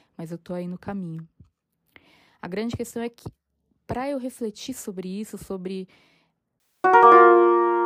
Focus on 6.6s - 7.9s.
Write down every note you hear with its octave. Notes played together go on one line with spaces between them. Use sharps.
F#4
A#4
A#3
F4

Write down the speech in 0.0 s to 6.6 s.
mas eu tô aí no caminho. A grande questão é que para eu refletir sobre isso, sobre